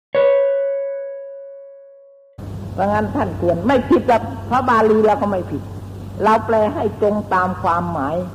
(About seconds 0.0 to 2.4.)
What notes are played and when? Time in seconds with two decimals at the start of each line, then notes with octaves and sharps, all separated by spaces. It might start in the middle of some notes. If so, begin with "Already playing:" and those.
0.15 B4 C#5